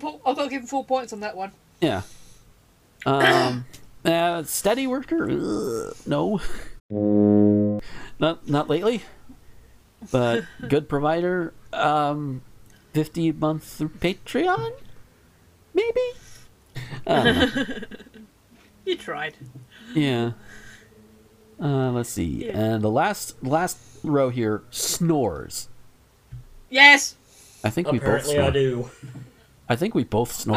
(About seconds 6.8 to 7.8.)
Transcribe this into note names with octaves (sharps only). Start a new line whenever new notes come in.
G#2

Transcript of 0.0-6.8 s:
Full, I've got to give him full points on that one. yeah. Um, uh, steady worker. Ugh, no,